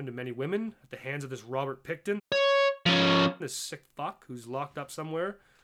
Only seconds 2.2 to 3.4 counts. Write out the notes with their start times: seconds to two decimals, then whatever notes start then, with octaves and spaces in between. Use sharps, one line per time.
2.32 C#5
2.86 F3 C#4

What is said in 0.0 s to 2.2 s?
to many women at the hands of this Robert Pickton,